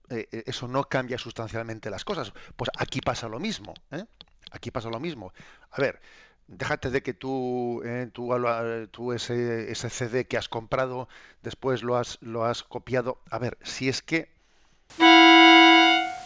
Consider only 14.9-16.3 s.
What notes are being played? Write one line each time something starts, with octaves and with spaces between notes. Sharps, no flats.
E4 F5 F#5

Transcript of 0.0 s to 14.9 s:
eh, eh, eso no cambia sustancialmente las cosas. Pues aquí pasa lo mismo. ¿eh? Aquí pasa lo mismo. A ver, déjate de que tú, eh, tú, tú ese, ese, CD que has comprado, después lo has, lo has copiado. A ver, si es que